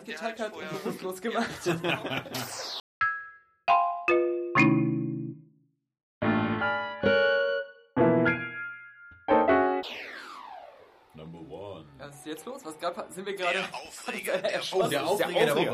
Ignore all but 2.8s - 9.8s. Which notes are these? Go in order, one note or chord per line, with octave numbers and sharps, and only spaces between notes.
E6 G#6
F5 G5 G#5 B5 C6
F4 B4 D#5
C3 D#3 A3 C#4 D#4 E4
A1 G2 A#2 A3 F4
D5 G#5 B5 F6
A#4 C#5 F#6
B2 E3 F3 A#3 E4
F6 G#6 C7 D7 D#7
A#3 D#4 A4 C5 C#5 G5
C#4 F#4 G#4 E5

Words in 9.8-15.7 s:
Number one. Was ist jetzt los? Was gab, sind wir gerade? Der Aufreger der Oh, der Der Aufreger der Aufreger.